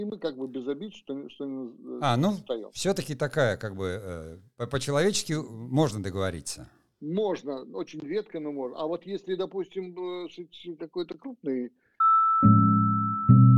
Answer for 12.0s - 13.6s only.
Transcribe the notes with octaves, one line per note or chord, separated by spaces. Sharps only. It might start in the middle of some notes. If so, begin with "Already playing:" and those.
Already playing: E6
A2 F3 G#3 C#4
B2 G3 C4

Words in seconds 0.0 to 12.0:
И мы как бы без обид, что, что не А, ну, встаем. все-таки такая, как бы, э, по- по-человечески можно договориться. Можно, очень редко, но можно. А вот если, допустим, э, какой-то крупный